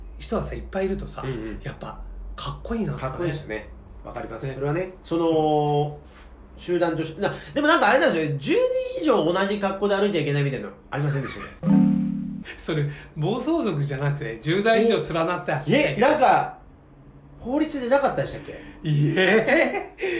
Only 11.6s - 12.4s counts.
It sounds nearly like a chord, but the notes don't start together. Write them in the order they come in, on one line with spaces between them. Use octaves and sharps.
E3 G3 C#4 A#3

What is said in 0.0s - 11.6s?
人がさ、いっぱいいるとさ、うんうん。やっぱ、かっこいいなとかっこいいですよね。わかります。ね。それはね、その、集団として、なでもなんかあれなんですよ、10人以上同じ格好で歩いちゃいけないみたいなのありませんでしたね。